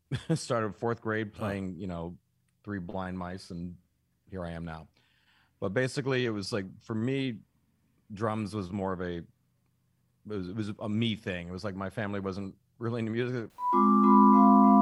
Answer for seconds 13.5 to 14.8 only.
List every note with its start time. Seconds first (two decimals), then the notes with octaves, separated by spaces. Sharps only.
13.58 B5
13.73 G#3 C4 F4 D6
14.03 G#3 C4 F4 B5
14.33 G#3 C4 F4 F5
14.64 G#3 C4 F5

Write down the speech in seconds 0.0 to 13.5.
started fourth grade playing you know three blind mice and here i am now. But basically it was like for me drums was more of a it was, it was a me thing. It was like my family wasn't really into music.